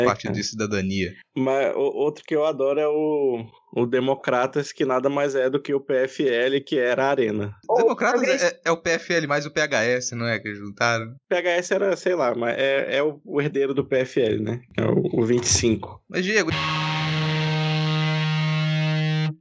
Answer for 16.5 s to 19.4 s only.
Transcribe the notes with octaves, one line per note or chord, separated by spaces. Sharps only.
D#3 C#5